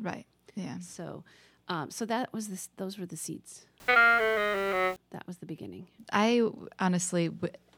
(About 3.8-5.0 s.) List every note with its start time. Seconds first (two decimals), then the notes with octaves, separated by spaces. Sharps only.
3.88 B3
3.96 A#3
4.19 A3
4.37 G#3
4.55 G3
4.72 F#3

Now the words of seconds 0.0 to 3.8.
Right. Yeah. So, um, so that was this. Those were the seeds.